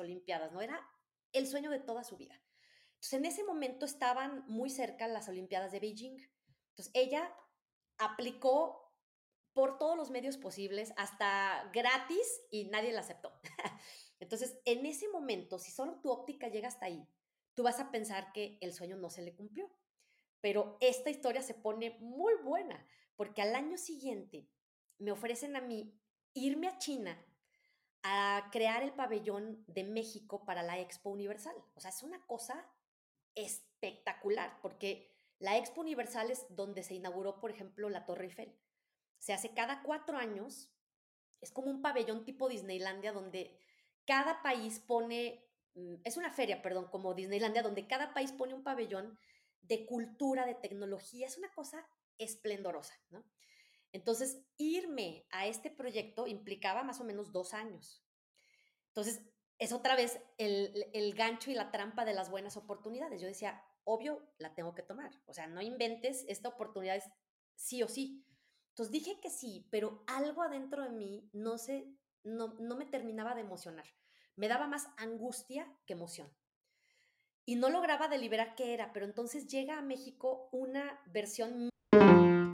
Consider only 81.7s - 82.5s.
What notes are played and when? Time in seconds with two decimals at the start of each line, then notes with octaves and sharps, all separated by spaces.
81.93 G#3
82.01 G3
82.08 F3